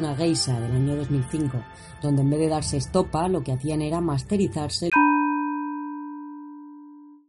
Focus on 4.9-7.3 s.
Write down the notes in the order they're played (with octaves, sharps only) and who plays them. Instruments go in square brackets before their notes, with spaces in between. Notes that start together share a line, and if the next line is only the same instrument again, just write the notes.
[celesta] D4 A#5 B5 G6 D#7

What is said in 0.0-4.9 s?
una geisha del año 2005, donde en vez de darse estopa lo que hacían era masterizarse